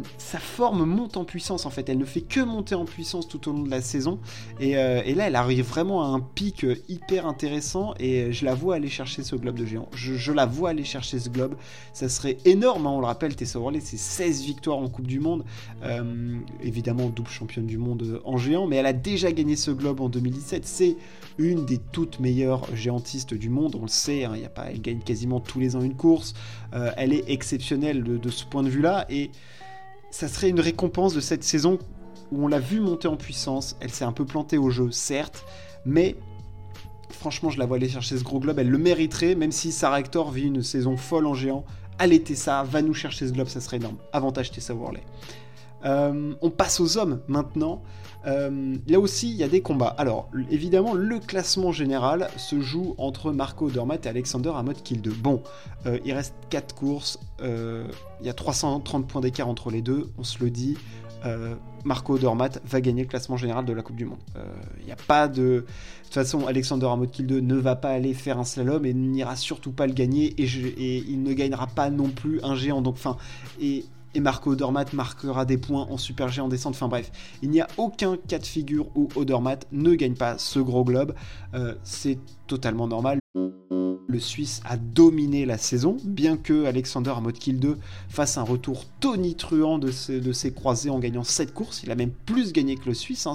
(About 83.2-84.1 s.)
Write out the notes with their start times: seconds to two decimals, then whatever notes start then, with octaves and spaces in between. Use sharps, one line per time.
83.35 F#2
83.70 F#2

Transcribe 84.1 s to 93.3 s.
Le Suisse a dominé la saison, bien que Alexander kill 2 fasse un retour tonitruant de ses, de ses croisés en gagnant 7 courses. Il a même plus gagné que le Suisse hein.